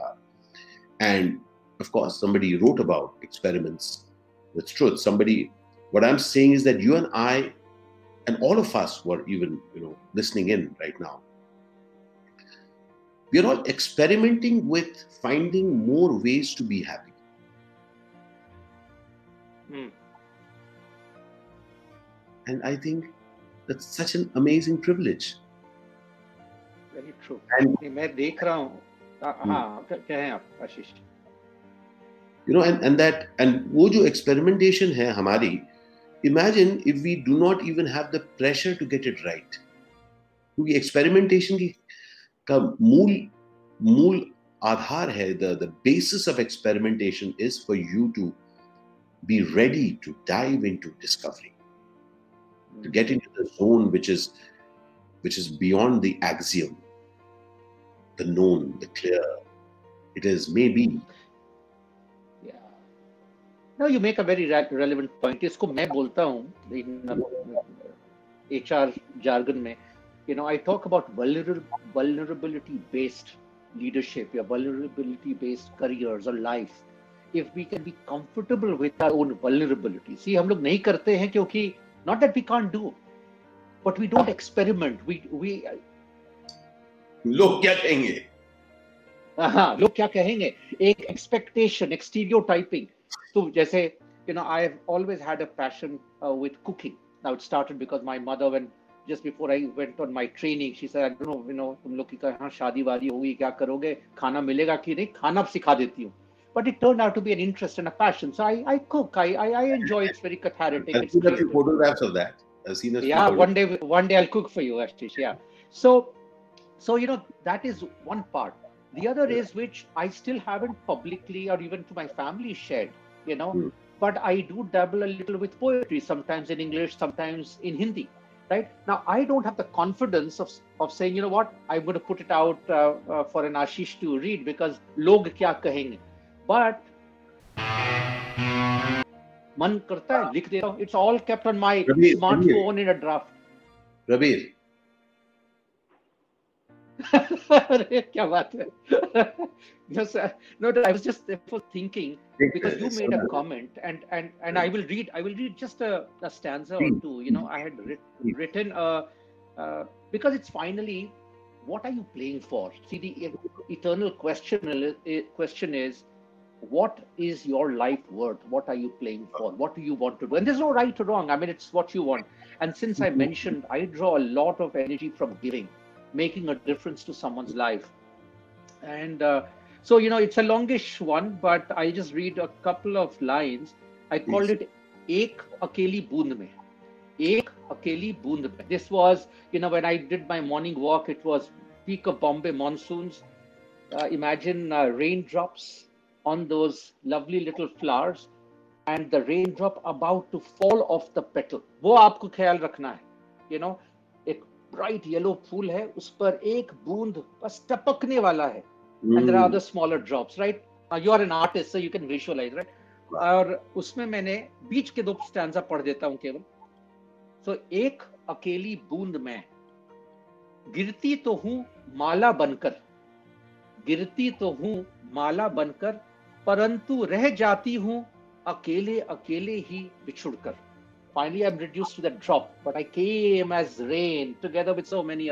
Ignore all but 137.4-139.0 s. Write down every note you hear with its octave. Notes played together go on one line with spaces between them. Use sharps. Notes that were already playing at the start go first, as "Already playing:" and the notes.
A2
B2
B2
C3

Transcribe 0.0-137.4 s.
are and of course somebody wrote about experiments with truth somebody what i'm saying is that you and i and all of us who are even you know listening in right now we are all experimenting with finding more ways to be happy. Hmm. And I think that's such an amazing privilege. Very true मैं देख रहा हूँ। हाँ, हाँ कहें आप Ashish you know and and that and वो जो एक्सपेरिमेंटेशन है हमारी imagine if we do not even have the pressure to get it right क्योंकि एक्सपेरिमेंटेशन की का मूल मूल आधार है the the basis of experimentation is for you to be ready to dive into discovery to get into the known which is which is beyond the axiom the known the clear it is maybe yeah now you make a very relevant point इसको मैं बोलता हूँ in HR jargon में you know, I talk about vulnerability based leadership, your vulnerability based careers or life. If we can be comfortable with our own vulnerability. See, हम लोग नहीं करते हैं क्योंकि not that we can't do, but we don't experiment. We we लोग क्या कहेंगे हाँ लोग क्या कहेंगे एक एक्सपेक्टेशन एक स्टीरियोटाइपिंग तो जैसे you know I have always had a passion uh, with cooking. Now it started because my mother when just before I went on my training, she said, I don't know, you know, तुम लोग की कहाँ शादी वादी होगी क्या करोगे खाना मिलेगा कि नहीं खाना सिखा देती हूँ but it turned out to be an interest and a passion. So I, I cook. I, I, I enjoy. It's very cathartic. I've seen a few photographs of that. I've seen a Yeah, one day, one day I'll cook for you, Ashish. Yeah. So, so you know that is one part. The other is which I still haven't publicly or even to my family shared. You know, mm. but I do dabble a little with poetry. Sometimes in English, sometimes in Hindi right now i don't have the confidence of, of saying you know what i'm going to put it out uh, uh, for an ashish to read because log kya kahenge but